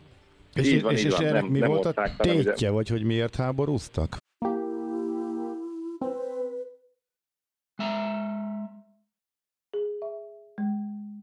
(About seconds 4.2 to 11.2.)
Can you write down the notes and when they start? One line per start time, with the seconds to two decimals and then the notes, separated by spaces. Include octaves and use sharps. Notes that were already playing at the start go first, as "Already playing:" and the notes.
4.42 A#3 E4 G4
6.01 C4 B4
7.79 G#3 E5 A#5
9.74 G#4
10.02 E5
10.58 G#3